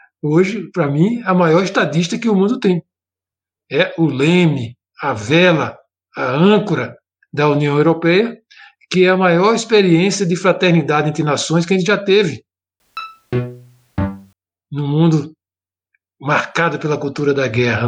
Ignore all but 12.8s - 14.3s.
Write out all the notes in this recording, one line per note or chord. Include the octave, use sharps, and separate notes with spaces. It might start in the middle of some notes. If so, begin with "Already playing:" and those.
E6
B2
G2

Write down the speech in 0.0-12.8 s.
hoje, para mim, a maior estadista que o mundo tem. É o leme, a vela, a âncora da União Europeia, que é a maior experiência de fraternidade entre nações que a gente já teve